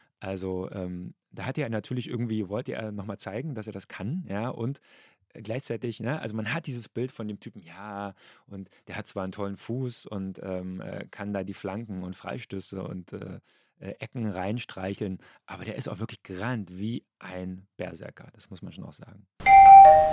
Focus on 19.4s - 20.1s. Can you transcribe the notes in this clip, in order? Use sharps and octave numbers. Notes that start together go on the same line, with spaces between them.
G5 C7
G5
D#5